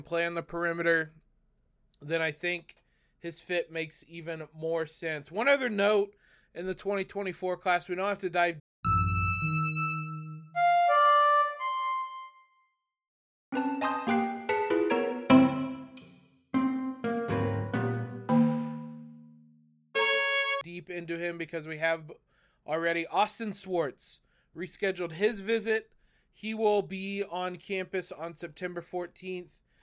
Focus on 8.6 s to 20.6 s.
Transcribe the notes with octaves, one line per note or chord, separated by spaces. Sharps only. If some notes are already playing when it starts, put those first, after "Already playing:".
A1 F#2 E6
D#3
F5
D5
C6
C4 C#4 B4 A5
D#5 G#5 A5 C6 D#6 G6
A#3 G4 G5 F#6 C7
G#4 B4 A5 B6 C#7
E4 F4 G#4 B4
B3 A#4 C#5 A#5 G#6 D7
C4 E4
C4
A#3
D2 G#2 F#3 A#3 C4 B4
A#2 G3 B3
D#3 A#3 B5
A4 C#5 A#5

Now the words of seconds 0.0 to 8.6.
play on the perimeter, then I think his fit makes even more sense. One other note in the 2024 class, we don't have to dive